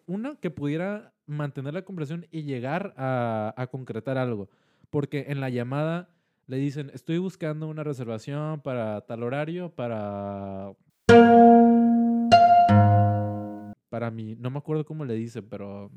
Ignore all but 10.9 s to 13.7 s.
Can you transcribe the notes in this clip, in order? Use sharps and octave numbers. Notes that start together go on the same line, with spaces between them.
A#3
F5
G#2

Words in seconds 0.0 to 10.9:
Una, que pudiera mantener la conversación y llegar a, a concretar algo. Porque en la llamada le dicen, estoy buscando una reservación para tal horario, para